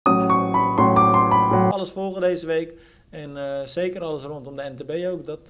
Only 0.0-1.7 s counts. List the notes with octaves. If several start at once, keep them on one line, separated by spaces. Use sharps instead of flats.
A1 A2 F#3 D#6
C#6
B5
A1 A2 F#3 C6
D6
C6
B5
A2 F#3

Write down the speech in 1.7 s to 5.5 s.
alles volgen deze week. En eh, zeker alles rondom de NTB ook. Dat